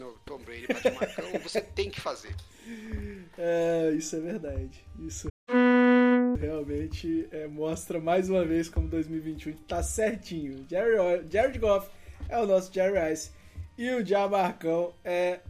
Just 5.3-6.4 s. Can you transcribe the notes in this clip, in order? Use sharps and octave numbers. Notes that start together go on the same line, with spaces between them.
B3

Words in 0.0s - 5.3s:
e no Tom Brady pra Jamarcão, você tem que fazer. É, isso é verdade. Isso